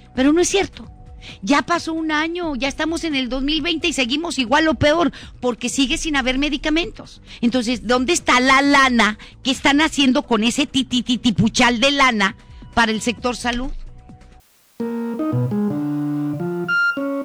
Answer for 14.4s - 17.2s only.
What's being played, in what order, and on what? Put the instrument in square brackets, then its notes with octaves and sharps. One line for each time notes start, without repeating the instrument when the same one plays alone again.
[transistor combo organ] A#3
D#4
B2
G#3
D3
F3
F6
C#4